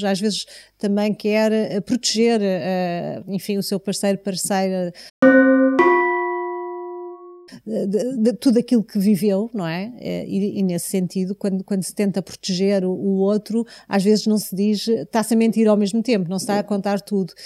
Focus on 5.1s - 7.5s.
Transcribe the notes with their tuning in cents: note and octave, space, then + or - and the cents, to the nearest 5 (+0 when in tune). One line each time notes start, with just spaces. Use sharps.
C4 +25 C5 +0
F4 +25 C#6 +0